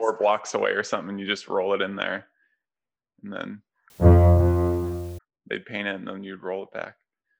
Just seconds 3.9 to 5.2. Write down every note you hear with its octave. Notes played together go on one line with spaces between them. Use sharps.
F2
F2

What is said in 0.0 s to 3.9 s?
four blocks away or something. You just roll it in there, and then